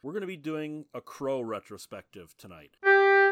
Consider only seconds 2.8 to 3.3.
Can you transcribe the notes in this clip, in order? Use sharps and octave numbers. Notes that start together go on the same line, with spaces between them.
G4